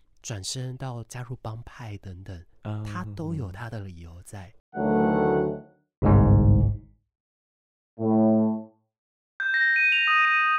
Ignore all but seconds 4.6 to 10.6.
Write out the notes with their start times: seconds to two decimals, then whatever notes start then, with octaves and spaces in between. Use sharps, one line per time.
4.75 D2 D#3 E3 F#3 A3 F#5
6.02 G1 C2 G#2
7.99 A2
9.40 G6
9.54 A#6
9.76 D#7
9.92 F7
10.07 D#6
10.25 D#7